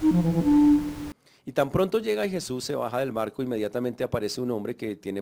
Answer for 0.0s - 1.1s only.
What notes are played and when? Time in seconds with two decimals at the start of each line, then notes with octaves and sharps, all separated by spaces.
0.02 D#4
0.12 F3
0.23 E3
0.33 E3
0.43 D4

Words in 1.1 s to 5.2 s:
Y tan pronto llega Jesús, se baja del barco, inmediatamente aparece un hombre que tiene